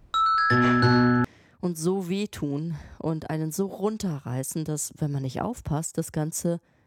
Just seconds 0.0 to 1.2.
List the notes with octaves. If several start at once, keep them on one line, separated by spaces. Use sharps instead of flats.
E6
F#6
G#6
B2 A6
B2 F#6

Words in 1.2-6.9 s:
und so wehtun und einen so runterreißen, dass, wenn man nicht aufpasst, das Ganze